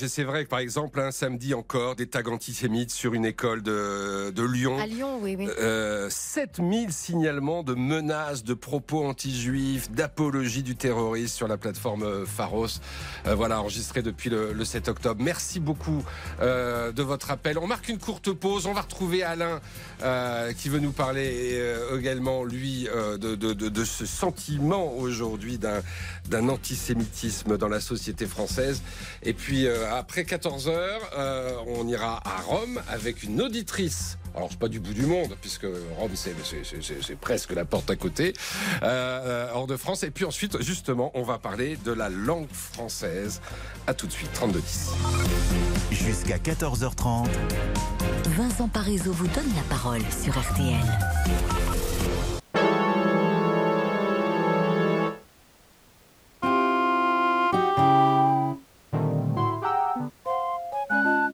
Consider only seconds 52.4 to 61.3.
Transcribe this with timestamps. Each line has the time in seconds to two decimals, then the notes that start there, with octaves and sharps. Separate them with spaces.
52.54 E3 F3 G3 G#3 A4 C#5
56.43 C4 E4 F4 G4
57.52 D#4 F#4 G4
57.77 C#3 E4 G5
58.92 A#2 D3 D#3 G3 A3 C4
59.36 A2 E4 F#4 C6
59.62 G4 G#4 F#5 G5 A#5 E6
59.96 D3 B3
60.26 C5 F5 F#5 C6
60.72 C#5 G#5
60.90 G#3 C#4 D5 G#5 F#6
61.04 C#4 F4 D#5 A5